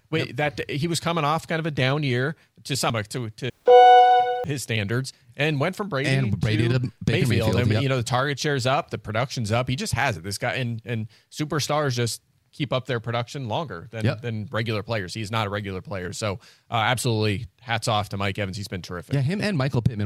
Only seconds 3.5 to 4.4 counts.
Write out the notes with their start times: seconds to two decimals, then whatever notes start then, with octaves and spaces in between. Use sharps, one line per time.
3.68 B4 F#5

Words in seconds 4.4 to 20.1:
his standards, and went from Brady And Brady to Baker Mayfield. Mayfield, mean, yep. you know, the target share's up, the production's up. He just has it. This guy and and superstars just keep up their production longer than Yep. than regular players. He's not a regular player, so uh, absolutely hats off to Mike Evans. He's been terrific. Yeah, him and Michael Pittman.